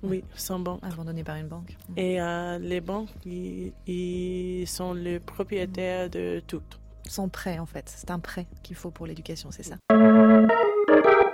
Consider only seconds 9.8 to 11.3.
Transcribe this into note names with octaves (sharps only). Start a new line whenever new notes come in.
A3 C#5 E5
A#4 E5 A#5
G#4
D#4 G#4 A#4 C#5 D5
G4 G#4 A#4 E5 G5